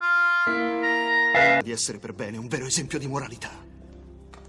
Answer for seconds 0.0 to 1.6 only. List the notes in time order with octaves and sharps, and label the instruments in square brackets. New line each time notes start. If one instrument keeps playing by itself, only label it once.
[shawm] F4
[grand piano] A#3 E4 B6
[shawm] A#5
[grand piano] C#3 G#5 A6 [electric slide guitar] B4 E5 F5